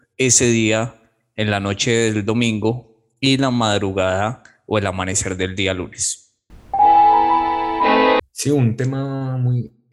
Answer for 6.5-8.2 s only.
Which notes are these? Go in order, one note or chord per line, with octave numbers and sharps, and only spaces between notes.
G5
B3 E4 A4 G#5
G#5
A#5
B5
A3 C4 D#4 G#4 B4 B5